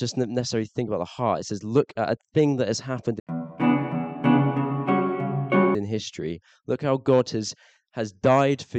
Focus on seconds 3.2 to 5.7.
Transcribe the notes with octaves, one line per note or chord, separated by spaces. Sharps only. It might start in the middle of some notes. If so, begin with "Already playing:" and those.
E2
C#3 E3 B3 D4
E2
C#3 E3 B3 D4
C#3
G3 C#4 F#4 C#5
C#3
G3 C#4 F#4 C#5